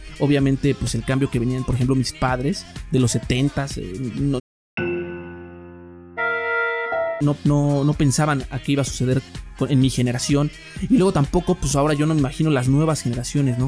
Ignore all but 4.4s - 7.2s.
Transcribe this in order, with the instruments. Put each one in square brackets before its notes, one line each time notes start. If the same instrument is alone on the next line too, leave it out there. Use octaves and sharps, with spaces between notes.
[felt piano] F2 F#6 E7
[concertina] A#4 E5 F5
[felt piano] E5